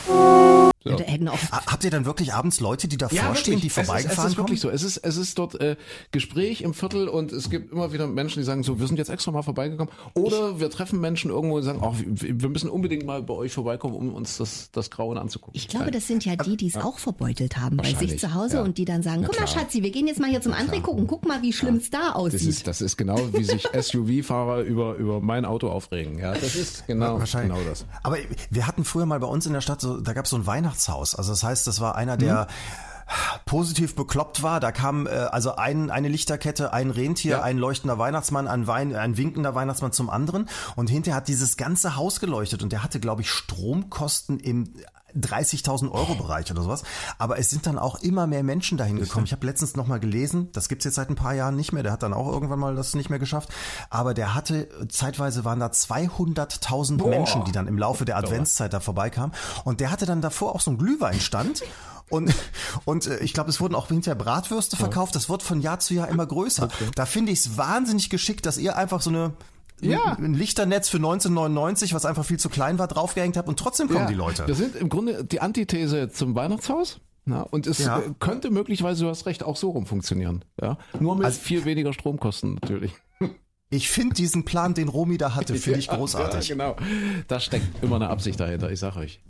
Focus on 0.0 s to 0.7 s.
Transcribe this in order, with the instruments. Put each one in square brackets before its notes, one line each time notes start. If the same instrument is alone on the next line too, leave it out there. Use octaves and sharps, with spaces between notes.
[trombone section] C3 F3 C4 F#4